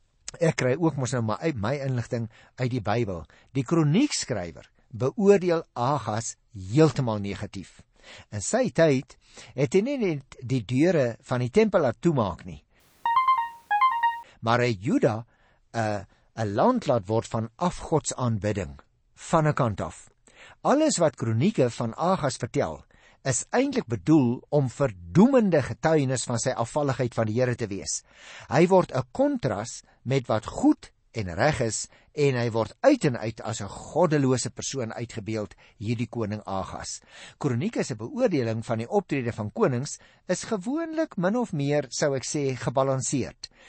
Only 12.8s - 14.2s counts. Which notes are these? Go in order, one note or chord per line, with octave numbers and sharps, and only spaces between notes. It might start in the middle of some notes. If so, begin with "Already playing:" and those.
A#5
C6
C6
A#5
G#5
C6
A#5
A#5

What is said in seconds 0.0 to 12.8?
ek kry ook mos nou maar uit my inligting uit die Bybel. Die kroniekskrywer beoordeel Agas heeltemal negatief. In sy tyd het hy nie net die deure van die tempel laat toemaak nie,